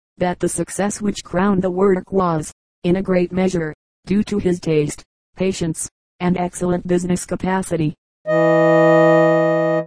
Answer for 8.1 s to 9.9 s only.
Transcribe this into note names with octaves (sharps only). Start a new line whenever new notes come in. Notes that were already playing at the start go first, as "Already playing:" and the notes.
E3 D#5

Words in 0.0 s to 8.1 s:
that the success which crowned the work was, in a great measure, due to his taste, patience, and excellent business capacity.